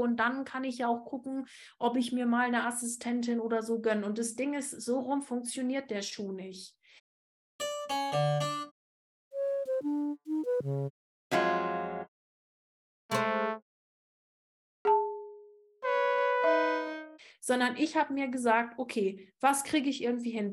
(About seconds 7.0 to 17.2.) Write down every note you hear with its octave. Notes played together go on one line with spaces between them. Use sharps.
D5
C#4
D3
D4
C#5
C5
D4
D#4
B4
C#3
F2 F#3 G#3 F4
G#3 A3 C5
G#4 A5
B4 C#5
D#4 E5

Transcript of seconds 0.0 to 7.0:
Und dann kann ich ja auch gucken, ob ich mir mal eine Assistentin oder so gönne. Und das Ding ist, so rum funktioniert der Schuh nicht